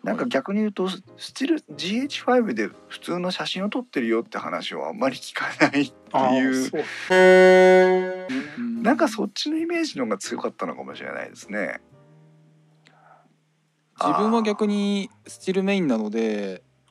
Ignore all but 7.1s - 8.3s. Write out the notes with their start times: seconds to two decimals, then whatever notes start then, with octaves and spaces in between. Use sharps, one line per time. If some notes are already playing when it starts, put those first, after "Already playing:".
7.11 F#3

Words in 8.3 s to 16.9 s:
うんなんかそっちのイメージの方が強かったのかもしれないですね。自分は逆にスチルメインなので